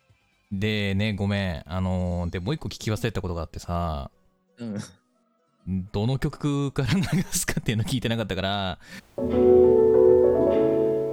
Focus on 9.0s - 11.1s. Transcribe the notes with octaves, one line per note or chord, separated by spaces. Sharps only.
E2 B2 A3 A4 C#5
F#4 B4
F#4
A4
A4
F#4 B4
A4
C#5
C#3 A3 E4 E5
A4 C#5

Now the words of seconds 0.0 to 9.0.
でね、ごめん。あのーで、もう一個聞き忘れたことがあってさ、うん。どの曲から流すかっていうの聞いてなかったから、